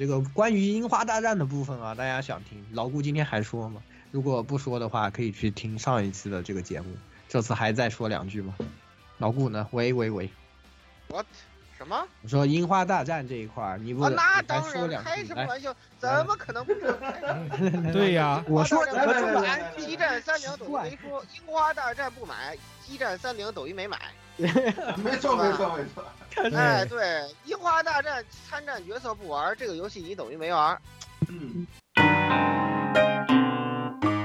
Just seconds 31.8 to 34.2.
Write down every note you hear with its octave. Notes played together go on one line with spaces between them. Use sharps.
G2 D#3 F#3 D4 B4
C#3 G#3 C4
C5 D#5 F6 G6 D7
B2 D3 C4
G#2 D#4 D6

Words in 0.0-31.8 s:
这个关于樱花大战的部分啊，大家想听，老顾今天还说吗？如果不说的话，可以去听上一期的这个节目。这次还再说两句吗？老顾呢？喂喂喂，，What？什么？我说樱花大战这一块儿，你不、啊，那当然？开什么，玩笑？怎么可能不说？对呀我说樱花大战不来来来来买来，激战三零等于没说；樱花大战不买，激战三零等于没买。没错，没错，没错。哎，对，樱花大战参战角色不玩，这个游戏你等于没玩，嗯，